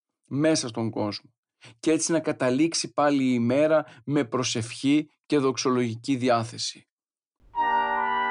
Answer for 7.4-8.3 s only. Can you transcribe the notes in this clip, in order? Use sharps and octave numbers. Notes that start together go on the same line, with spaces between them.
A#3 D4 G4 A#5
B5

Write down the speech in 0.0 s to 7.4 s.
μέσα στον κόσμο και έτσι να καταλήξει πάλι η ημέρα με προσευχή και δοξολογική διάθεση.